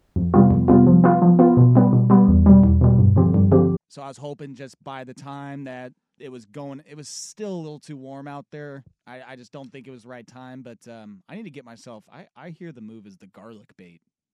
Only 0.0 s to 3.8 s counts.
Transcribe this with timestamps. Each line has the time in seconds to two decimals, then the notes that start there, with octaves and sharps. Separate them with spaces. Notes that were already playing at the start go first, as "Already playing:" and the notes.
0.16 F2
0.34 C3 G3 B3 F4
0.51 F2
0.68 C3 G3 B3 F4
0.87 F3
1.04 B3 F4
1.22 F3
1.39 B3 F4
1.57 B2
1.75 G3 B3
1.93 B2
2.10 G3 B3
2.28 E2
2.46 B2 G3
2.63 E2
2.81 B2 G3
2.99 G2
3.16 D3 F3 C4 G4
3.34 G2
3.52 D3 F3 C4 G4